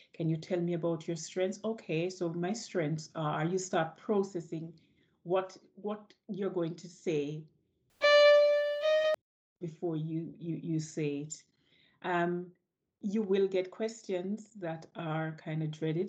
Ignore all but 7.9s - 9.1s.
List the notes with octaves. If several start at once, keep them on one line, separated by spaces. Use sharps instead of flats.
D5
D#5